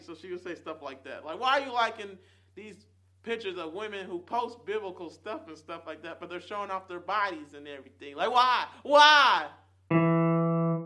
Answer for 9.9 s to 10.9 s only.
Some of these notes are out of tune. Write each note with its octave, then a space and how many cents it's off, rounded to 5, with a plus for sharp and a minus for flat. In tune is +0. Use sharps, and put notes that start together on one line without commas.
E3 +10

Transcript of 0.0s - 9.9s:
So she would say stuff like that. Like, why are you liking these pictures of women who post biblical stuff and stuff like that, but they're showing off their bodies and everything. Like, why? Why?